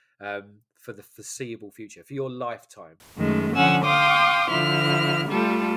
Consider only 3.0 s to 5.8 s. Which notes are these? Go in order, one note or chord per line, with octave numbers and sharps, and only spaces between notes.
F#2 D#3 G#3 A3
D3 F3 C#4 F#5 G#5 E6
F5 G5 C6 D6 D#6
D3 F3 E4 F6
G3 A3 F4 A4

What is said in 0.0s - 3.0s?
um, for the foreseeable future, for your lifetime.